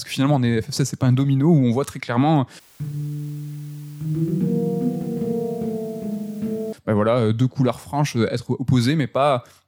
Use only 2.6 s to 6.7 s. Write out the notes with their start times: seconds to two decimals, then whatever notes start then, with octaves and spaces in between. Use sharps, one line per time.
2.80 D3
4.01 D#3
4.15 E3
4.28 F#3
4.41 A#3
4.81 B3
5.01 A#3
5.17 A#3
5.21 A3
5.62 A3
6.02 G#3
6.42 A3